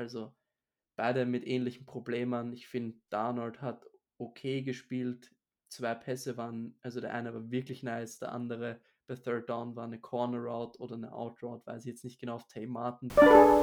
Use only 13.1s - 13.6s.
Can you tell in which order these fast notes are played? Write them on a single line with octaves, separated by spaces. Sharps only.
D5 D4 B4 A4 G#4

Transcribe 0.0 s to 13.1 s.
Also beide mit ähnlichen Problemen. Ich finde, Darnold hat okay gespielt. Zwei Pässe waren, also der eine war wirklich nice, der andere bei Third Down war eine Corner Route oder eine Out Route, weiß ich jetzt nicht genau, auf Tay Martin